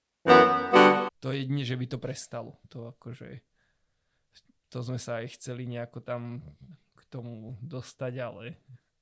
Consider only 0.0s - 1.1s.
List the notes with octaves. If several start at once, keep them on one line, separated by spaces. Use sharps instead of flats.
F#2 E3 B3 F#4
D3 G3 B3 F#4